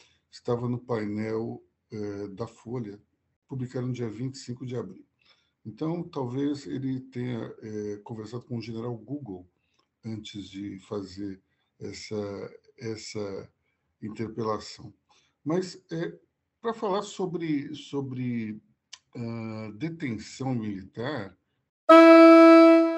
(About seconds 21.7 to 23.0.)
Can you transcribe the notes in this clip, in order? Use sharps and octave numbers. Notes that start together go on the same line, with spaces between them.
E4 E5